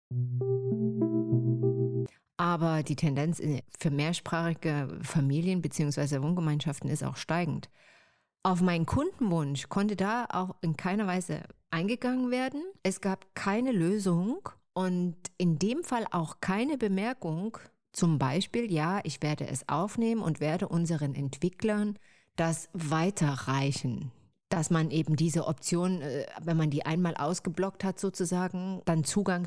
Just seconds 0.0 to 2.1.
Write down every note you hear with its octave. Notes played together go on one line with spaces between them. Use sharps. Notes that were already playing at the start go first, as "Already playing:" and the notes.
B2
G4
A3
E4
B2
G4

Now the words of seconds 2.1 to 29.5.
aber die Tendenz für mehrsprachige Familien beziehungsweise Wohngemeinschaften ist auch steigend. Auf meinen Kundenwunsch konnte da auch in keiner Weise eingegangen werden. Es gab keine Lösung und in dem Fall auch keine Bemerkung, zum Beispiel, ja, ich werde es aufnehmen und werde unseren Entwicklern das weiterreichen dass man eben diese Option, äh, wenn man die einmal ausgeblockt hat sozusagen, dann Zugang